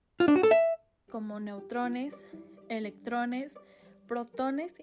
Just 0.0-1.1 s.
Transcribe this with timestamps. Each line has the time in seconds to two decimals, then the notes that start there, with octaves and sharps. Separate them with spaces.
0.20 F4
0.28 D4
0.36 F#4
0.43 A4
0.51 E5